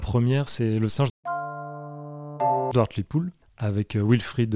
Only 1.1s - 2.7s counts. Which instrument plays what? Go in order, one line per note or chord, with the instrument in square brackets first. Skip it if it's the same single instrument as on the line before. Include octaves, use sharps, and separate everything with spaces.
[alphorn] D3 [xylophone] F5 C6 F6
[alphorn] C3 [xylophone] G4 D5 F5 A5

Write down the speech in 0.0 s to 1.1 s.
première, c'est Le singe